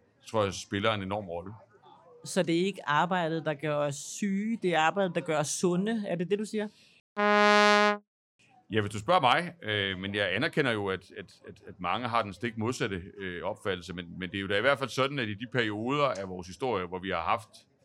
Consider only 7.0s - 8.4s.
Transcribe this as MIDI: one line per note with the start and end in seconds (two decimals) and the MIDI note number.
7.19 7.93 56